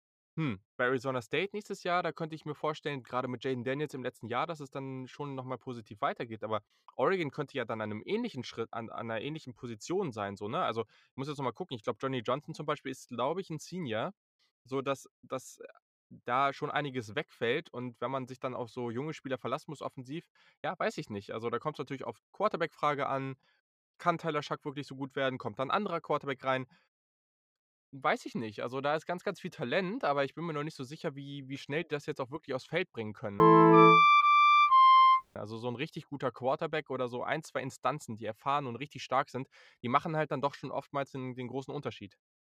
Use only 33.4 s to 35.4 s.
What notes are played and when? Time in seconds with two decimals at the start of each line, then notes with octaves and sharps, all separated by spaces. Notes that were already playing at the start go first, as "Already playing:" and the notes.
Already playing: E3 A3 E4 A4 C6
33.73 D6
34.22 D6
34.71 C6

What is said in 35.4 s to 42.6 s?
Also, so 'n richtig guter Quarterback oder so 1, 2 Instanzen, die erfahren und richtig stark sind, die machen halt dann doch schon oftmals den den großen Unterschied.